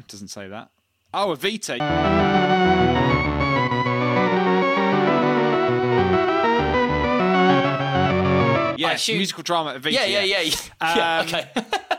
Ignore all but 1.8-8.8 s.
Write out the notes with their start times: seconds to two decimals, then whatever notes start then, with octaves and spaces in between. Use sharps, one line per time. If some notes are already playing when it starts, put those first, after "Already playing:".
Already playing: D3 F#5
1.89 E2
2.04 G3 E5
2.19 D3 F#5
2.34 F#3
2.49 F#3
2.65 E2
2.79 B2
2.95 C#3 A#5
3.10 D2 C#6
3.25 D2
3.40 C#3 C#6
3.56 B2 B5
3.71 B2 B5
3.85 B2 C#5
4.01 D4
4.16 F#3 B4
4.26 A#4
4.32 F#3 G4
4.46 C#4 A#4
4.61 C#4 C#5
4.76 G3 A#4
4.92 D3 F#4
5.07 B3 E4
5.22 D3 F#4
5.37 A#3
5.52 E4
5.68 B2
5.83 B2
5.92 A#4
5.98 F#2 G4
6.13 E4 F#4
6.28 E4 G4
6.43 A#3 A#4
6.59 D2 G4
6.73 B3 B4
6.89 D2 B4
7.04 B3 D5
7.19 F#3 E5
7.34 C#4 F#5
7.49 C#3 G5
7.64 C#3 E5
7.79 C#3 G5
7.95 F#2 F#5
8.05 E5
8.09 F#2 D5
8.24 C#3 D5
8.40 A#2 C#5
8.55 E4 D5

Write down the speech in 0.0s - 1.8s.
It doesn't say that. Oh, Evita.